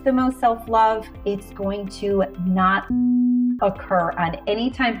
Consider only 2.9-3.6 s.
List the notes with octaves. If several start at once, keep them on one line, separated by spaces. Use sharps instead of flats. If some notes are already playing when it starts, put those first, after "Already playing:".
Already playing: B3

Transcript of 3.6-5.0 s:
occur on any time